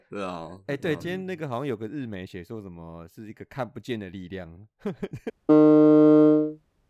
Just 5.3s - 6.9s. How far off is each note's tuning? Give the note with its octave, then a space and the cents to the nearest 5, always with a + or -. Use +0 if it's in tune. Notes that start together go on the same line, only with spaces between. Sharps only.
D#3 -35